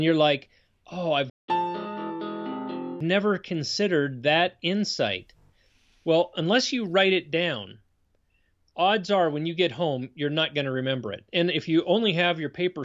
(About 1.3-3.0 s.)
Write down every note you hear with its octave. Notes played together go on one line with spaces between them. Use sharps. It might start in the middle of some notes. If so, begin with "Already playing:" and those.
F3 A5
G#3
E3
G#3
C3
F3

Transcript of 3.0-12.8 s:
never considered that insight." Well, unless you write it down odds are when you get home, you're not going to remember it. And if you only have your paper